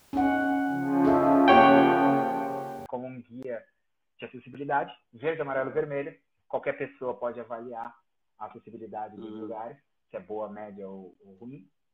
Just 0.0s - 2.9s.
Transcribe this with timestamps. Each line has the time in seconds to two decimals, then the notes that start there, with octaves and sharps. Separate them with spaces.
0.13 C#4 D#4 F#5
0.69 C#3 F3
1.05 D#4 A4 E5
1.48 A#3 G4 C#5 F#5 G5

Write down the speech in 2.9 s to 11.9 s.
Como um guia de acessibilidade, verde, amarelo e vermelho. Qualquer pessoa pode avaliar a acessibilidade dos uhum. lugares, se é boa, média ou, ou ruim.